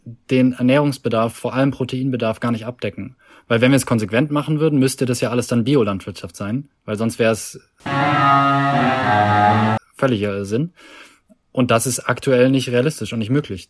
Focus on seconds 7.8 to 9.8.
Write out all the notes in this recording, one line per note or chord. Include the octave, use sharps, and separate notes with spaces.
C#3
D3
C#3
B2
C3
G#2
G#2
A2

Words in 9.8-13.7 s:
völliger Sinn. Und das ist aktuell nicht realistisch und nicht möglich.